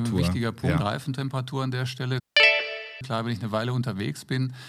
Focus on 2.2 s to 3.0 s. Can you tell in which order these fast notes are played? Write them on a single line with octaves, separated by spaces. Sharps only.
D5 A4 E5